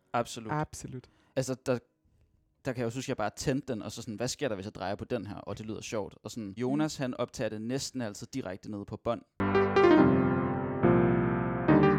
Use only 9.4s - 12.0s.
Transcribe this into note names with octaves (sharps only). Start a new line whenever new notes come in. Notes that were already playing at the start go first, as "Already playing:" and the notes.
Already playing: G1 G2 D3 G3
G4
G4
F4
D#4
G1 F2 C3 G3 F4
C2 A#2 F3
D#2 D3 G3 D#4
G4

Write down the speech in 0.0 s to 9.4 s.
Absolut. Absolut. Altså, der, der kan jeg jo synes, at jeg bare tændte den, og så sådan, hvad sker der, hvis jeg drejer på den her? Og det lyder sjovt. Og sådan, Jonas, han optager det næsten altid direkte ned på bånd.